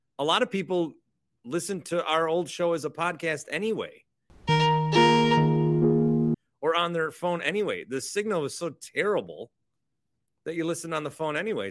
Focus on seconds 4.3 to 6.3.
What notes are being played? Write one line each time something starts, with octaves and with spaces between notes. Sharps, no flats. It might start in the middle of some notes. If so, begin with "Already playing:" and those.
D#3 A#4
A#3 F4 G#4 A#4
D#3
A#3 F4 G#4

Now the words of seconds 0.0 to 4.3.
a lot of people listen to our old show as a podcast anyway